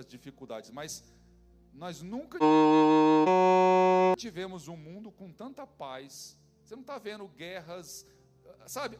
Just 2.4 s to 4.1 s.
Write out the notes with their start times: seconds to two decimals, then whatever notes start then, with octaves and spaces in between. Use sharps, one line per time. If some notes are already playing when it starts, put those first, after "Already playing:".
Already playing: D#3
3.26 F#3